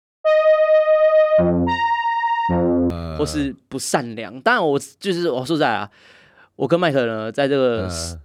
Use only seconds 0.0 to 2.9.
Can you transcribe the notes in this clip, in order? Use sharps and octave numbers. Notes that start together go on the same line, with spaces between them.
D#5
F2
A#5
F2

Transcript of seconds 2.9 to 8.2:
或是不善良。当然，我就是我说实在啊，我跟麦克呢，在这个